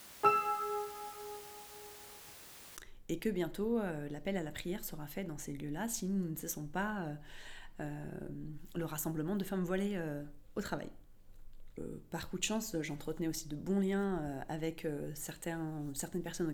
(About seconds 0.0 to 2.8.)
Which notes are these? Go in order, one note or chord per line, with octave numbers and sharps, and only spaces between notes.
G#4 E6 E7